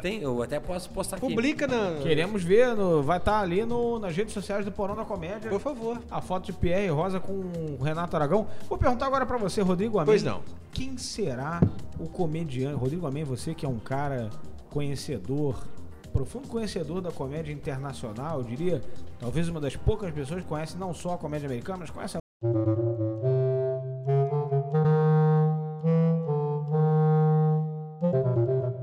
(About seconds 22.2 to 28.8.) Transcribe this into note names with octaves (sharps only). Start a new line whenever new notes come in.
A#2
A2
A2
A#2
A2
C3
C#3
D3
C#3
D#3
D#3
E3
D3
D#3
F3
C3
B2
A#2
C3
B2